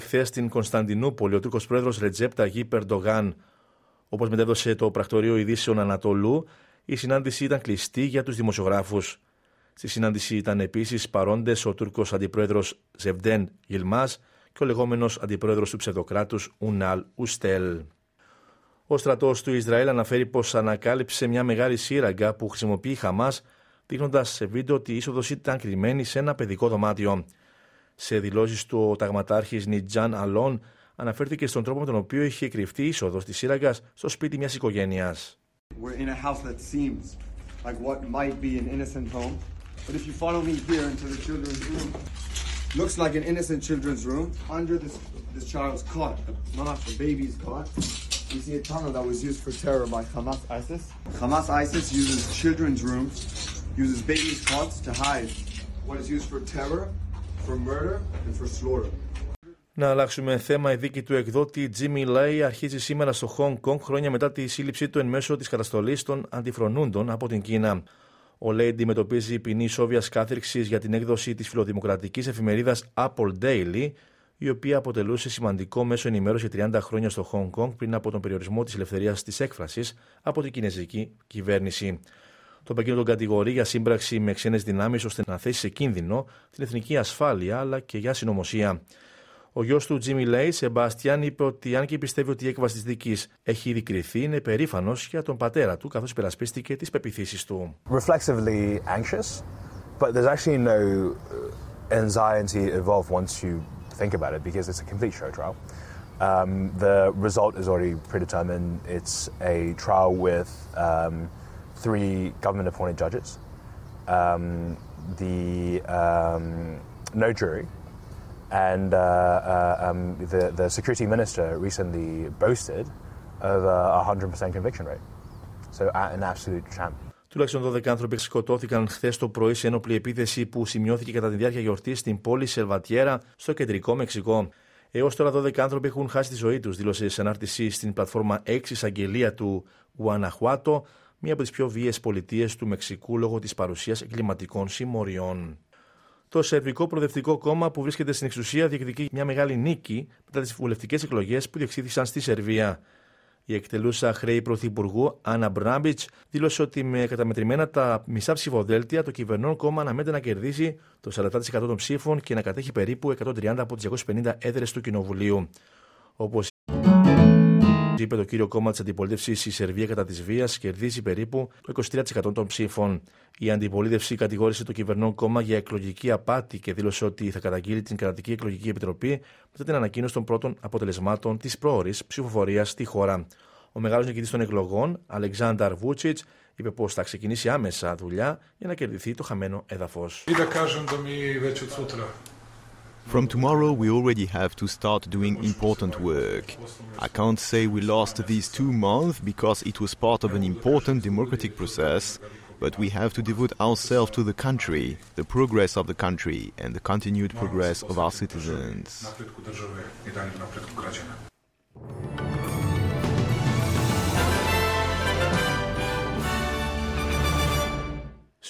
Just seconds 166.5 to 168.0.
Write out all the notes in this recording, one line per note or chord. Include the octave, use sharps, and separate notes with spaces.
D2 C#4
F#3 G#3 G#4 F#5
D3 C#4 E4 G#4 B4 D5
E3 A3 B3 C#4
D#3 G#3 E4